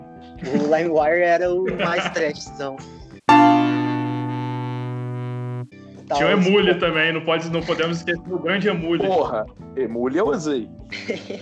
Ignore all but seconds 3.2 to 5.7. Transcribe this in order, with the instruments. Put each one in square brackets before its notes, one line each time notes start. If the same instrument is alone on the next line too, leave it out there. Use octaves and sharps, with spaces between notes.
[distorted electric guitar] B2 [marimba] D4 [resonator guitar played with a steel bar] F4 F5 [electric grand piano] A5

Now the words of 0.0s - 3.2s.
o LimeWire era o mais trashzão.